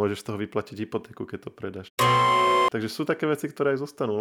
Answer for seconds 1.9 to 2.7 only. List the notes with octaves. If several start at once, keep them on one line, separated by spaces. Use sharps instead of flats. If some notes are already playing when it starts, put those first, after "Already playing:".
B2 F#3 A3 C4 C6